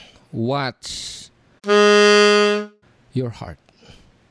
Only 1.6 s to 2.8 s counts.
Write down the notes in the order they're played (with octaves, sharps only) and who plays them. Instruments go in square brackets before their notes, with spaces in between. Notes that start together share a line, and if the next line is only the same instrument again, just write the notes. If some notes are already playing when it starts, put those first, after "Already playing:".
[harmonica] G#3